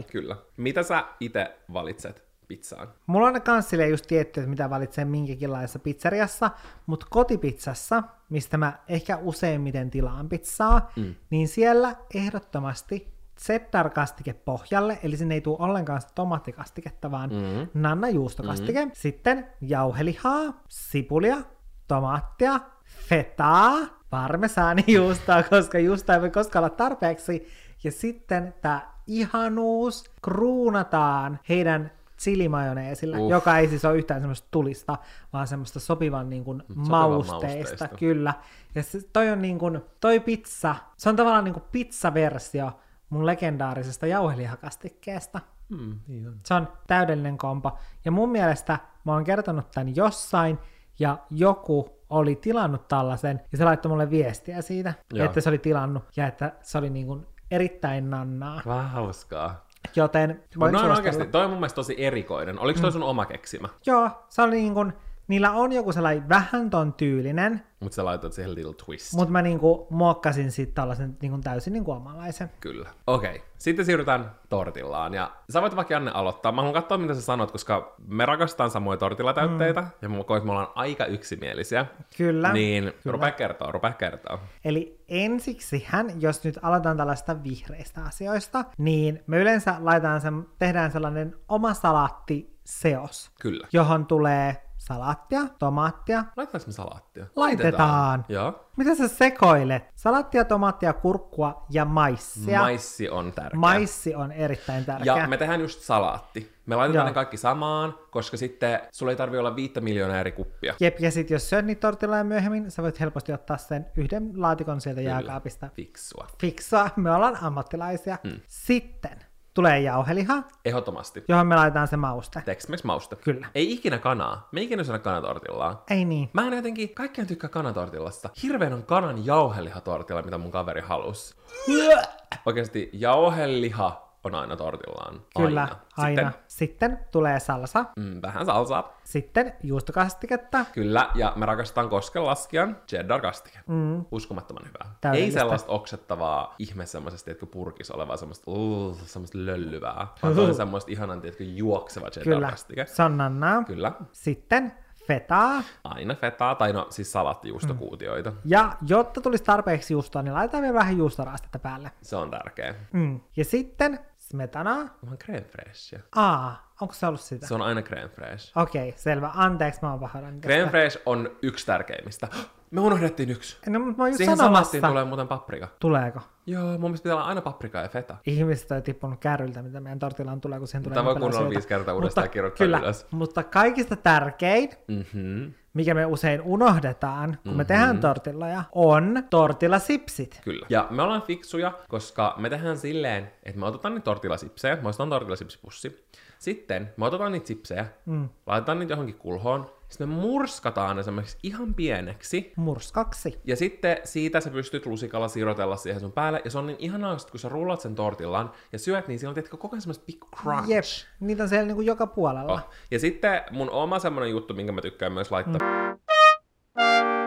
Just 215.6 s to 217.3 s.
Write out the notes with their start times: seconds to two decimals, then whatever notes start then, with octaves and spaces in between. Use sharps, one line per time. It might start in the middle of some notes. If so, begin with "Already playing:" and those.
Already playing: G3 A#3 F4
216.09 D#5
216.78 A#3 D4 G4 F5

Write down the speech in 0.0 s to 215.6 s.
kyllä. Mitä sä itse valitset pizzaan? Mulla on kans silleen just tietty, että mitä valitsee minkäkinlaisessa pizzeriassa, mutta kotipizzassa, mistä mä ehkä useimmiten tilaan pizzaa, mm. niin siellä ehdottomasti cheddar-kastike pohjalle, eli sinne ei tule ollenkaan sitä tomaattikastiketta, vaan mm. nanna juustokastike. Mm. Sitten jauhelihaa, sipulia, tomaattia, fetaa, parmesaanijuustoa, koska juusta ei voi koskaan olla tarpeeksi. Ja sitten tämä ihanuus kruunataan heidän chilimajoneesilla, Uff. joka ei siis ole yhtään semmoista tulista, vaan semmoista sopivan niin kuin mausteista, mausteista. kyllä. Ja se, toi on niin kuin, toi pizza, se on tavallaan niin kuin pizzaversio mun legendaarisesta jauhelihakastikkeesta. Hmm, niin on. Se on täydellinen kompo. Ja mun mielestä mä oon kertonut tämän jossain, ja joku oli tilannut tällaisen, ja se laittoi mulle viestiä siitä, Joo. että se oli tilannut, ja että se oli niin kuin erittäin nannaa. Vähän hauskaa. Joten No suositella. oikeasti, toi on mun mielestä tosi erikoinen. Oliko toi sun oma keksimä? Joo, se oli niin kuin, Niillä on joku sellainen vähän ton tyylinen, Mutta sä laitat siihen little twist. mutta mä niinku muokkasin sitten tällaisen niinku täysin niinku omanlaisen. Kyllä. Okei, okay. sitten siirrytään tortillaan. Ja sä voit vaikka Janne aloittaa. Mä haluan katsoa, mitä sä sanot, koska me rakastetaan samoja tortillatäytteitä, mm. ja mä koen, että me ollaan aika yksimielisiä. Kyllä. Niin, Kyllä. rupea kertoa, rupea kertoa. Eli ensiksi hän, jos nyt aletaan tällaista vihreistä asioista, niin me yleensä laitetaan sen, tehdään sellainen oma salaattiseos, Kyllä. johon tulee salaattia, tomaattia. Laitetaanko me salaattia? Laitetaan. Joo. Mitä sä sekoilet? Salaattia, tomaattia, kurkkua ja maissia. Maissi on tärkeä. Maissi on erittäin tärkeä. Ja me tehdään just salaatti. Me laitetaan Joo. ne kaikki samaan, koska sitten sulla ei tarvi olla viittä miljoonaa eri kuppia. Jep, ja sit jos syöt niitä tortilloja myöhemmin, sä voit helposti ottaa sen yhden laatikon sieltä jääkaapista. Fiksua. Fiksua, me ollaan ammattilaisia. Hmm. Sitten tulee jauheliha, Ehdottomasti. johon me laitetaan se mauste. Tex-Mex mauste. Kyllä. Ei ikinä kanaa. Me ikinä syödä kanatortillaa. Ei niin. Mä en jotenkin, kaikkien tykkää kanatortillasta. Hirveän on kanan jauhelihatortilla, mitä mun kaveri halusi. Oikeasti jauheliha on aina tortillaan. Kyllä, aina. aina. Sitten, Sitten tulee salsa, mm, vähän salsaa. sitten juustokastiketta, Kyllä, ja me rakastetaan koskenlaskijan cheddar-kastike. Mm. Uskomattoman hyvää. Ei sellaista oksettavaa ihme semmoisesta, tiedätkö, purkis olevaa semmoista, uh, semmoista löllyvää, vaan toi on semmoista ihanan, tiedätkö, juokseva kyllä, cheddar-kastike. se on nannaa. Kyllä. Sitten fetaa, Aina fetaa, tai no siis salattijuustokuutioita. ja jotta tulisi tarpeeksi juustoa, niin laitetaan vielä vähän juustoraastetta päälle. Se on tärkeä. Mm. Ja sitten smetanaa. Onhan crème fraiche. Aa, onko se ollut sitä? Se on aina crème fraiche. Okei, selvä. Anteeksi, mä oon pahoillani. Crème fraiche on yksi tärkeimmistä. Me unohdettiin yksi. No, mutta mä oon just Siihen sanomassa. tulee muuten paprika. Tuleeko? Joo, mun mielestä pitää olla aina paprika ja feta. Ihmiset on tippunut kärryltä, mitä meidän tortillaan tulee, kun siihen tulee Tämä voi kunnolla viisi kertaa uudestaan Mutta kirjoittaa kyllä, ylös. Mutta kaikista tärkein, Mhm. Mikä me usein unohdetaan, kun Mhm. me tehdään tortilloja, on tortillasipsit. Kyllä. Ja me ollaan fiksuja, koska me tehdään silleen, että me otetaan niitä tortillasipsejä, me ostetaan tortillasipsipussi. Sitten me otetaan niitä sipsejä, mm. laitetaan niitä johonkin kulhoon, sitten me murskataan ne semmoiksi ihan pieneksi, Murskaksi. Ja sitten siitä sä pystyt lusikalla sirotella siihen sun päälle. Ja se on niin ihanaa, että kun sä rullat sen tortillan ja syöt, niin siellä on tietenkin koko ajan semmoista pikku crunch. Jep, niitä on siellä niinku joka puolella. Oh. Ja sitten mun oma semmonen juttu, minkä mä tykkään myös laittaa, mm.